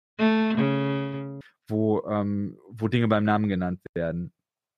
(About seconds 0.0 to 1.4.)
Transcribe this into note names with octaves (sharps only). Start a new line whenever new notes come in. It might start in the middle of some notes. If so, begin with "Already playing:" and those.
A3
C#3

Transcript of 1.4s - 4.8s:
wo ähm, wo Dinge beim Namen genannt werden.